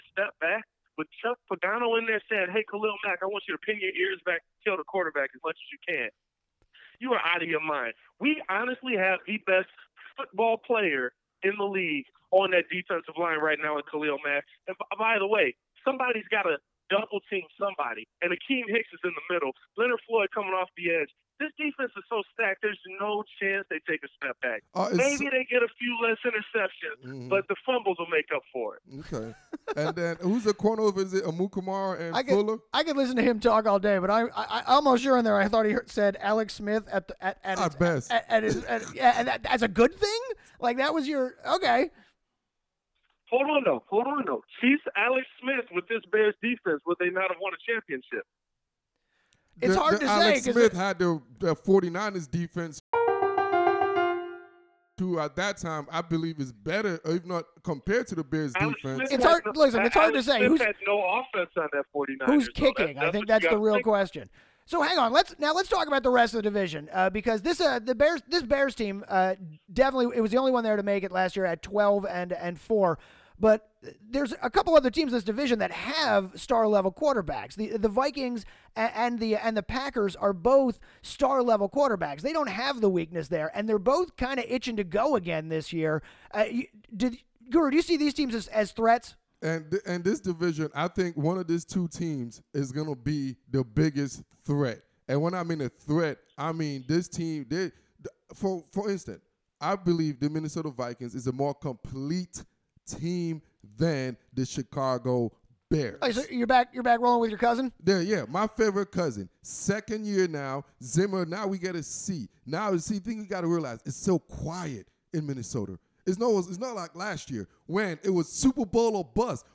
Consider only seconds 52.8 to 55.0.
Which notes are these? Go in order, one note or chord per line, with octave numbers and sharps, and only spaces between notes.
A#4
G4
G4
G4
F4
G4
G4
F4